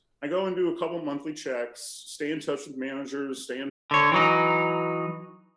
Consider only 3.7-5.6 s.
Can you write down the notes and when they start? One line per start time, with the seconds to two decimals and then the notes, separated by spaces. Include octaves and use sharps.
3.91 D3 C#5
4.12 E3 F#3 D#4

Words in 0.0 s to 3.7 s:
I go and do a couple monthly checks, stay in touch with managers, stay in